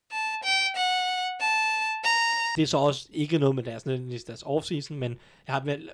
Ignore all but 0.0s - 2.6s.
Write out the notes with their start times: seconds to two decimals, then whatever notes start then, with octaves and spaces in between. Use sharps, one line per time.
0.12 A5
0.44 G5
0.76 F#5
1.40 A5
2.04 A#5